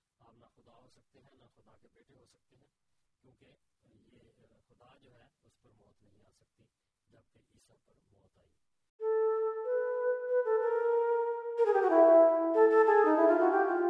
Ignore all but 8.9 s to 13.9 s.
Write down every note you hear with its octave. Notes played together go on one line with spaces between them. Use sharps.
A4
B4
B4
A4
A#4
A#4
G#4
G4
F#4
E4
A4
A4
G#4
D#4
E4
F4
F#4
G4
F4